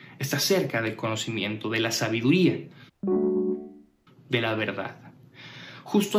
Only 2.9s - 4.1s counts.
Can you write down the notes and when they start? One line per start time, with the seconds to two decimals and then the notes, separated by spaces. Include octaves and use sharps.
3.03 G3
3.07 F#4
3.12 D4
3.16 A3